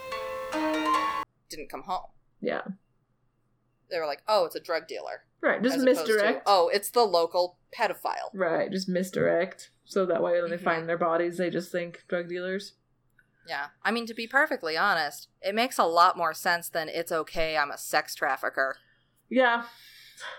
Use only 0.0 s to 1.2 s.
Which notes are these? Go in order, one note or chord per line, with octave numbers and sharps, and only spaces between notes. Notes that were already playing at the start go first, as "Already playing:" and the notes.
Already playing: C5
A3
A3 D#4 D#5
A#4 A#5
C6
A3 C#5 C#6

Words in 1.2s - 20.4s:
didn't come home. Yeah. They were like, "Oh, it's a drug dealer." Right. Just opposed to, misdirect. oh, it's the local pedophile. Right. Just misdirect. So that way, when they Mhm. find their bodies, they just think drug dealers. Yeah. I mean, to be perfectly honest, it makes a lot more sense than it's okay, I'm a sex trafficker. Yeah.